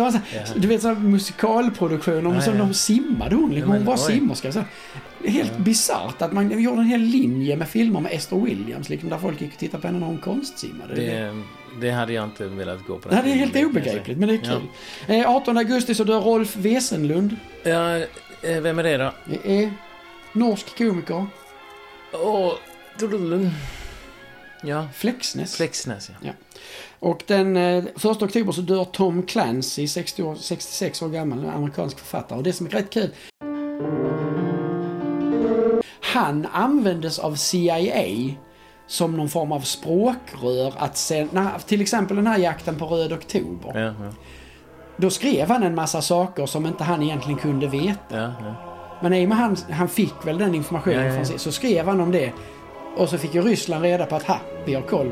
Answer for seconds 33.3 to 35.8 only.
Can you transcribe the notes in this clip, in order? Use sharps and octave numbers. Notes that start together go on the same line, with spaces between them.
D4
D3
D#3
C3
D#3
D3
F3
D4
D4
A#3
A3
A#3